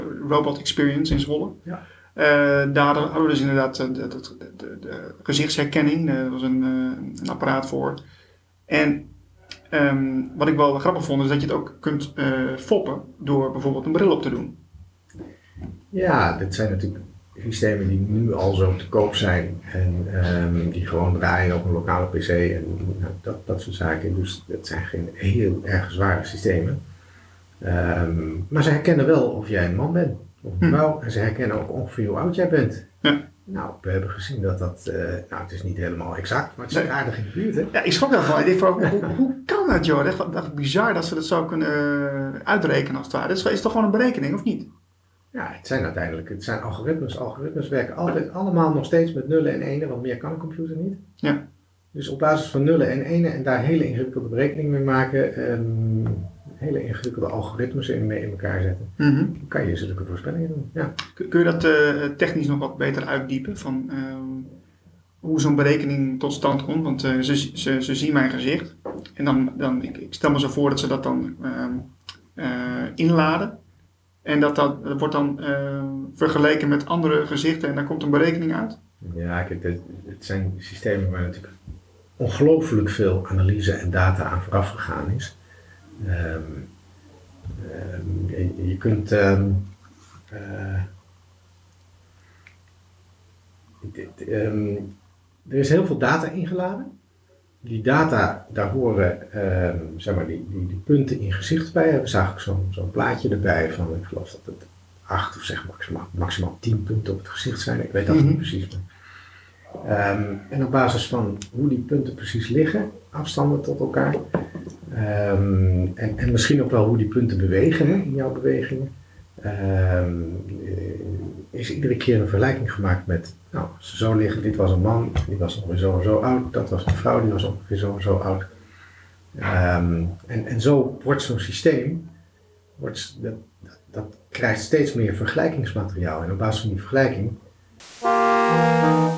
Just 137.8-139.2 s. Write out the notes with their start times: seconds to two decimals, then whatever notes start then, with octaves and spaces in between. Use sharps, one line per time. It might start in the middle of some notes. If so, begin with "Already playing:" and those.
138.04 A#3 F4 G4
138.50 E3
138.82 D#3 D#4